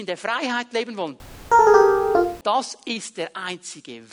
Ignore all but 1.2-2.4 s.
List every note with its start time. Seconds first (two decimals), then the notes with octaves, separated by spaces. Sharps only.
1.51 A#4
1.59 A4
1.67 G#4
1.74 G4
2.15 F4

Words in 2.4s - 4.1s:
das ist der einzige